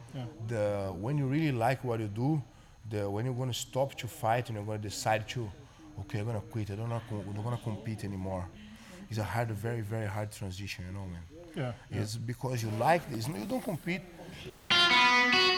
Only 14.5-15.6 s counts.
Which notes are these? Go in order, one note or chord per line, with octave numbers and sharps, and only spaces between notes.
F4
B3
F#4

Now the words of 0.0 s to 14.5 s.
Yeah. The when you really like what you do, the when you're gonna stop to fight and you're gonna decide to, okay, I'm gonna quit. I don't not I'm not gonna compete anymore. It's a hard, very very hard transition, you know, man. yeah, yeah. It's because you like this. No, you don't compete.